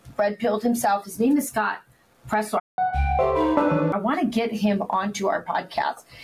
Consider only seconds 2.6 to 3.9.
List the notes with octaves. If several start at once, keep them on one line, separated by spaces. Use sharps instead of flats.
F#5
C#2 G5
G4 A4 C5 C#5 E5
D#4 B5
D4 B4 E6
D#3 E3 C#5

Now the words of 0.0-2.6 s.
red pilled himself. His name is Scott Presler.